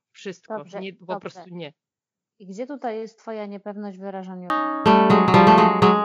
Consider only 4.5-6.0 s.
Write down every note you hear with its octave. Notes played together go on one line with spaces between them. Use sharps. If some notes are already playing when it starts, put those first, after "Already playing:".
Already playing: C#4 D#4
G3 A3
F#3 G#3
F#3
F3 G3
A3
F#3 G#3
F#3 G#3